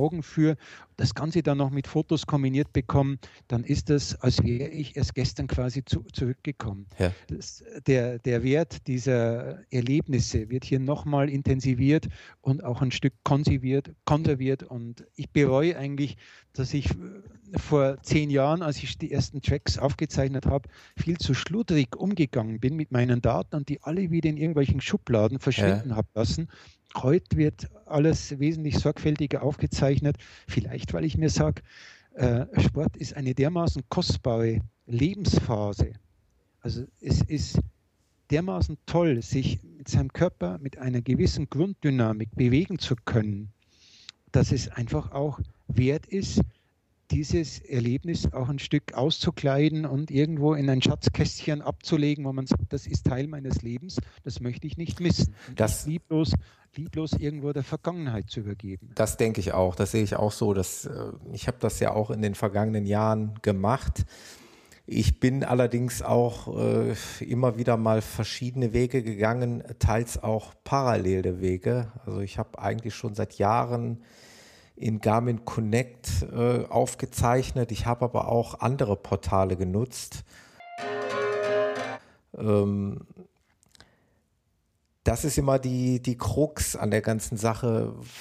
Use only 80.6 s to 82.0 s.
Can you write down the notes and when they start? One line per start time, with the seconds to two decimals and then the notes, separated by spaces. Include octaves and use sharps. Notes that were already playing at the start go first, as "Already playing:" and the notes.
Already playing: F5
80.78 A#2 G#3 C4
81.02 C5
81.10 A#2 G#3 C4 C#5
81.22 C5
81.32 D#5
81.43 A#2 G#3 C4
81.75 G#3 C4 F5
81.79 A#2 G5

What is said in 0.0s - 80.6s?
Augen führe, das Ganze dann noch mit Fotos kombiniert bekomme, dann ist das, als wäre ich erst gestern quasi zu, zurückgekommen. Ja. Das, der, der Wert dieser Erlebnisse wird hier nochmal intensiviert und auch ein Stück konserviert, konserviert. Und ich bereue eigentlich, dass ich vor zehn Jahren, als ich die ersten Tracks aufgezeichnet habe, viel zu schludrig umgegangen bin mit meinen Daten und die alle wieder in irgendwelchen Schubladen verschwinden ja. habe lassen. Heute wird alles wesentlich sorgfältiger aufgezeichnet. Vielleicht, weil ich mir sage, äh, Sport ist eine dermaßen kostbare Lebensphase. Also es ist dermaßen toll, sich mit seinem Körper mit einer gewissen Grunddynamik bewegen zu können, dass es einfach auch wert ist, dieses Erlebnis auch ein Stück auszukleiden und irgendwo in ein Schatzkästchen abzulegen, wo man sagt, das ist Teil meines Lebens, das möchte ich nicht missen. das lieblos, lieblos irgendwo der Vergangenheit zu übergeben. Das denke ich auch, das sehe ich auch so. Dass, äh, ich habe das ja auch in den vergangenen Jahren gemacht. Ich bin allerdings auch äh, immer wieder mal verschiedene Wege gegangen, teils auch parallele Wege. Also ich habe eigentlich schon seit Jahren in Garmin Connect äh, aufgezeichnet. Ich habe aber auch andere Portale genutzt.